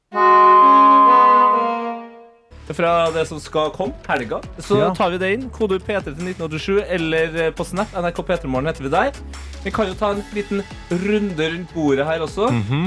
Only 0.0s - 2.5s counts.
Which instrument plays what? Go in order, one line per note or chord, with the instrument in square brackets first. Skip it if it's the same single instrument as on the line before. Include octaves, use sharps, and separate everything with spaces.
[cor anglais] G#3 [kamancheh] F#4
[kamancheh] C#4
B3
A#3